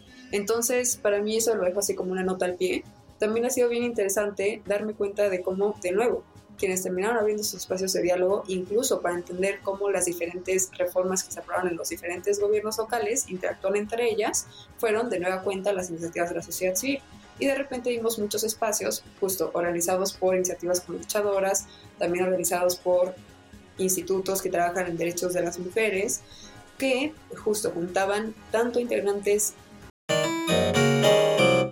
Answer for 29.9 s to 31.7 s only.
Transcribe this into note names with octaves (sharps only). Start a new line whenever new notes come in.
D#3 D4
E4
A#1 F#2 D#4 D#6
C#3 A#3 F#4 A#4
D#3 G3 C#4 G#4 D#5
C2 F3 F#3 D6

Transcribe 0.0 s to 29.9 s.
Entonces, para mí eso lo dejo así como una nota al pie. También ha sido bien interesante darme cuenta de cómo, de nuevo, quienes terminaron abriendo sus espacios de diálogo, incluso para entender cómo las diferentes reformas que se aprobaron en los diferentes gobiernos locales interactúan entre ellas, fueron de nueva cuenta las iniciativas de la sociedad civil. Y de repente vimos muchos espacios, justo organizados por iniciativas como luchadoras, también organizados por institutos que trabajan en derechos de las mujeres, que justo juntaban tanto integrantes